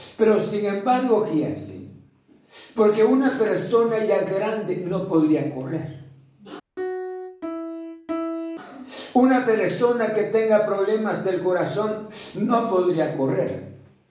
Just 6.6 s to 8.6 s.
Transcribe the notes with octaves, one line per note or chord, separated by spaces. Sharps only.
F#4
E4
E4